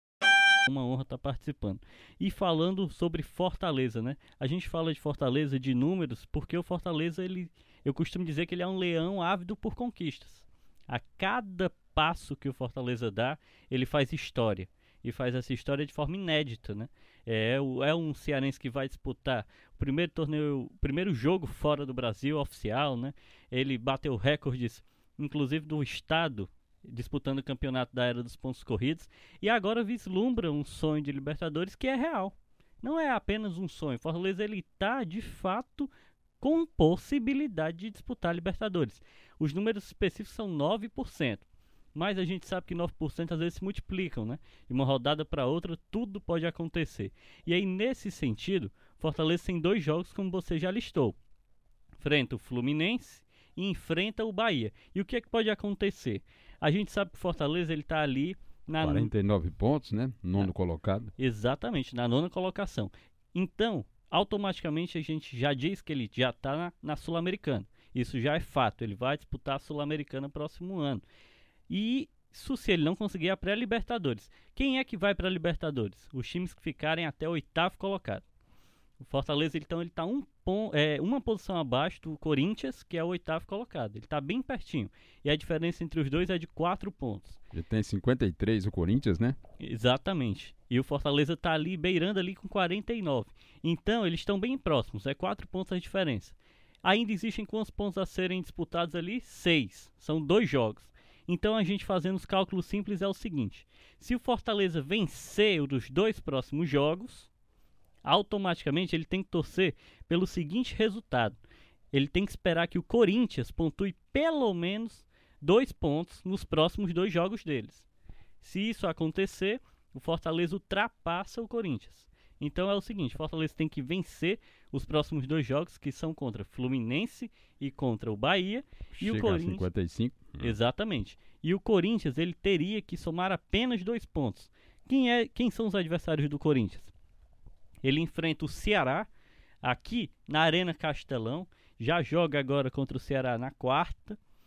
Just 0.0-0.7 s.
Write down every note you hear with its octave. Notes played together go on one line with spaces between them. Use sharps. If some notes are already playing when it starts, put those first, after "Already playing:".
G5